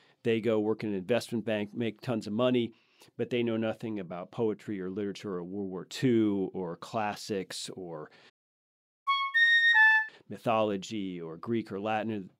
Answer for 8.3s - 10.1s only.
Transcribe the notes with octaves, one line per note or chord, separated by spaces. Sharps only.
C#6
A#6
A5